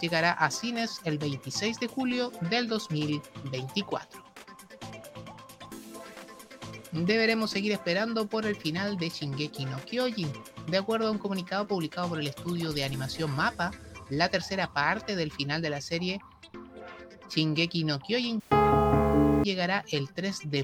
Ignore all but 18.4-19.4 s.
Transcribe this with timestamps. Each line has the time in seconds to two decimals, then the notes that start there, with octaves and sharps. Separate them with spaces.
18.51 D2 G#4
18.72 D2
18.93 D2
19.13 D3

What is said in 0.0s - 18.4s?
llegará a cines el 26 de julio del 2024. Deberemos seguir esperando por el final de Shingeki no Kyojin. De acuerdo a un comunicado publicado por el estudio de animación MAPA, la tercera parte del final de la serie Shingeki no Kyojin